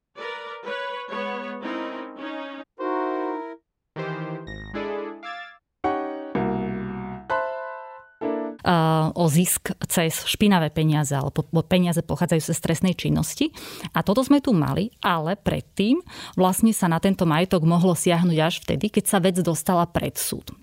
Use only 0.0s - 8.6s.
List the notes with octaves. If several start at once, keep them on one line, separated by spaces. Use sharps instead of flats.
A#4 B4 D5
B4 C#5
G#3 B3 C#5
C4 C#4 D#4 E4 A#4
C#4 D#4
D#4 E4 F#4 A#4 C5
D#3 E3 G4 C5
G#1 A#6
G#3 D4 E4 G#4 A4 D5
F5 D6 E6 G#6 A6
C#4 D#4 G4 F#5 C#6
C2 B2 A#3
C5 E5 A5 B5 C6 F#6
A#3 D4 E4 A4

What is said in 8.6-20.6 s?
o zisk cez špinavé peniaze alebo peniaze pochádzajú z stresnej činnosti. A toto sme tu mali, ale predtým vlastne sa na tento majetok mohlo siahnuť až vtedy, keď sa vec dostala pred súd.